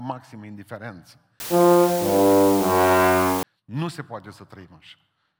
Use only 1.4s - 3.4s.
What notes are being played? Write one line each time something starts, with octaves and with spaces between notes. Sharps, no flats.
F3
G2
F#2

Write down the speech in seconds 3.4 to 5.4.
Nu se poate să trăim așa.